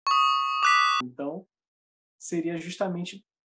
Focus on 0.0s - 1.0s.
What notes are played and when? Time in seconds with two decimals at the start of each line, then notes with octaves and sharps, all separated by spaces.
0.07 C#6 D#6
0.63 D6 F#6 B6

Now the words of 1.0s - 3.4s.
Então, seria justamente